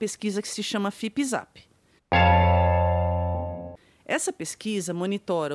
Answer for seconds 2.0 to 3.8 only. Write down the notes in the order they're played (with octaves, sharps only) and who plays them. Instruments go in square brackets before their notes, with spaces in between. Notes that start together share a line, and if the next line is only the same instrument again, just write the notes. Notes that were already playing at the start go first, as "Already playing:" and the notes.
[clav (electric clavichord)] F2 C#5 F5 A5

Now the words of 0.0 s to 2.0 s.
pesquisa que se chama FIPZAP.